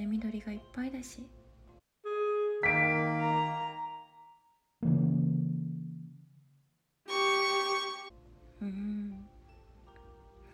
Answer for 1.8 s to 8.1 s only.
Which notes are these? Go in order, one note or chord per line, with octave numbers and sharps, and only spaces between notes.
G#4
D#3 A#3 B6 D7
A#5
C#3 E3 A#3
G4 C#6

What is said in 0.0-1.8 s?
緑がいっぱいだし。